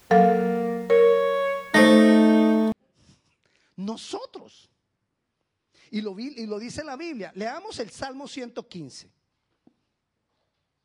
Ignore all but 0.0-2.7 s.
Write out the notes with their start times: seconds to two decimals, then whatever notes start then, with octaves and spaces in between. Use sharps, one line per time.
0.11 F#3 A#3 A4 F5
0.90 A#4 C#5
1.74 A3 D#4 C5 A#6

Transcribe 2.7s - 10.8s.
nosotros. Y lo, y lo dice la Biblia. Leamos el Salmo 115.